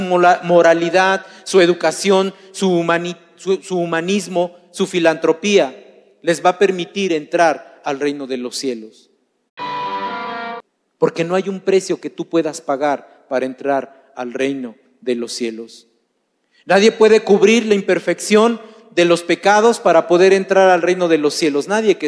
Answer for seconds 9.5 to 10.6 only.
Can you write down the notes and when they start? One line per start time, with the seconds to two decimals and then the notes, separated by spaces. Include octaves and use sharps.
9.59 D3 B4
9.83 G3
10.05 A#3
10.27 A#3